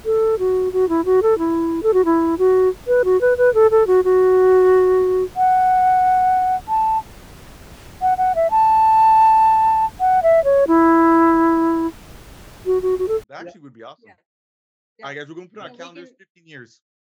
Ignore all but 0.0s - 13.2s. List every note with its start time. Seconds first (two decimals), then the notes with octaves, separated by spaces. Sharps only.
0.05 A4
0.39 F#4
0.73 F#4
0.89 E4
1.05 F#4
1.23 A4
1.39 E4
1.83 A4
1.94 F#4
2.05 E4
2.39 F#4
2.87 B4
3.05 F#4
3.21 B4
3.38 B4
3.54 A4
3.71 A4
3.87 F#4
4.04 F#4
5.36 F#5
6.69 A5
8.02 F#5
8.18 F#5
8.35 E5
8.51 A5
10.00 F#5
10.23 E5
10.44 C#5
10.68 E4
12.66 F#4
12.82 F#4
12.99 F#4
13.08 A4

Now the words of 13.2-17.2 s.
That Yeah. actually would be awesome. Yeah. All right, guys, we're going to put on our calendars can- 15 years.